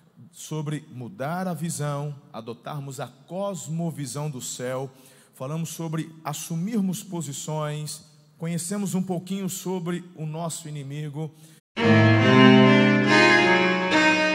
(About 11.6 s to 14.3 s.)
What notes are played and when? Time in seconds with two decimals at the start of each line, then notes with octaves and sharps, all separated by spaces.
11.77 A2 D#3 A#3
12.20 C3 G#3 C4
12.67 D4
13.05 D#4 F4 G#4
13.42 F#3
13.91 D#4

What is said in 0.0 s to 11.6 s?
sobre mudar a visão, adotarmos a cosmovisão do céu, falamos sobre assumirmos posições, conhecemos um pouquinho sobre o nosso inimigo.